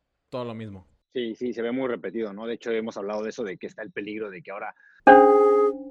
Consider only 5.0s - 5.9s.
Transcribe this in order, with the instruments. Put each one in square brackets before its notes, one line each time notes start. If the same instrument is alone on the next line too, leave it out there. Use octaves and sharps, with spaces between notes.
[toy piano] C#4 D4 C5 [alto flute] G#4